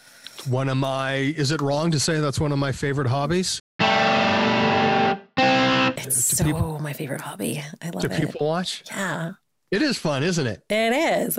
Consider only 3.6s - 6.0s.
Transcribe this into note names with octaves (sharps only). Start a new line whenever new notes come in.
G3 A3
C4 E4